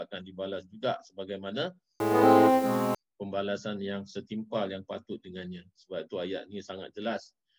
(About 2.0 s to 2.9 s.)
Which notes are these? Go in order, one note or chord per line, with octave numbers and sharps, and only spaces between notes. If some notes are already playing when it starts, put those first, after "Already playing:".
Already playing: A2 G#3
B3
C4
B2 G#3